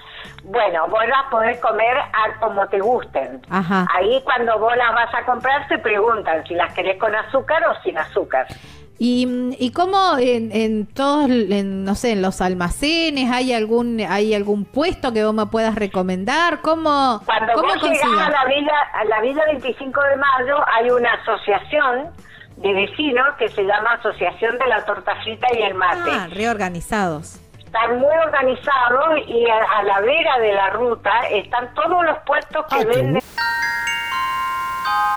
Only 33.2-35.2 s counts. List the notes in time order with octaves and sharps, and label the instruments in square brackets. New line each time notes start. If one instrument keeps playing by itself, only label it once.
[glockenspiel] A#5 G6 A#6
F6
G#6 C7
C#7 F7
C6 F6
G#5 C6 D#6 G6